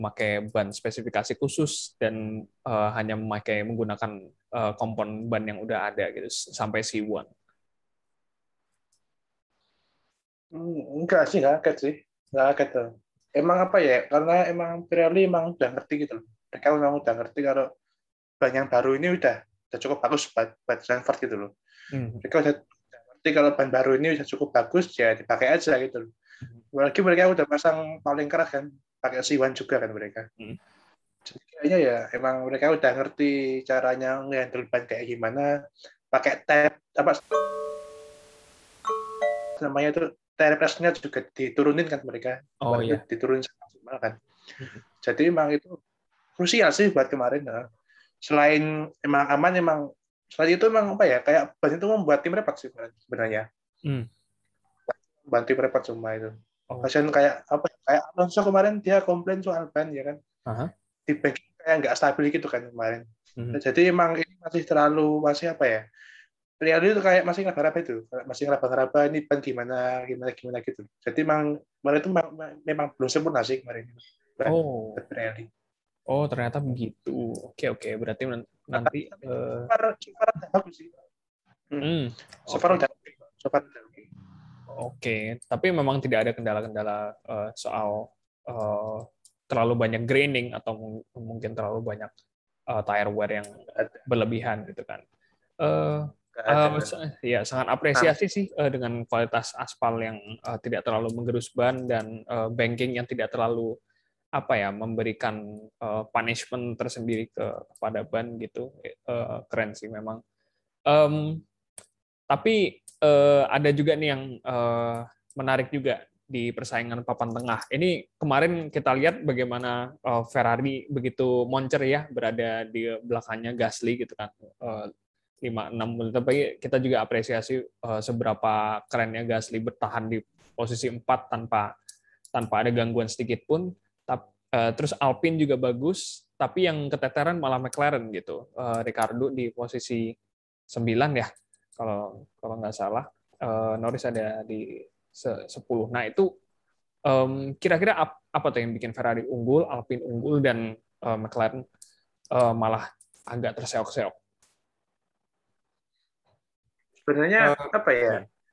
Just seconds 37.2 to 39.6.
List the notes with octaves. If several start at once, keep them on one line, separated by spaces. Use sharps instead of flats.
A4 C#5 D5 C#6 D#6
A4 C#6 E6
D5 F5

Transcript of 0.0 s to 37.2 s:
memakai ban spesifikasi khusus dan uh, hanya memakai menggunakan uh, kompon ban yang udah ada gitu sampai C1. Hmm, enggak sih, enggak kaget sih. Enggak kaget. Emang apa ya? Karena emang Pirelli emang udah ngerti gitu loh. Mereka memang udah ngerti kalau ban yang baru ini udah, udah cukup bagus buat, buat Stanford gitu loh. Hmm. Mereka udah, udah ngerti kalau ban baru ini udah cukup bagus, ya dipakai aja gitu loh. Hmm. Apalagi mereka udah pasang paling keras kan, pakai Siwan juga kan mereka. Hmm. Jadi kayaknya ya emang mereka udah ngerti caranya ngehandle ban kayak gimana, pakai tab apa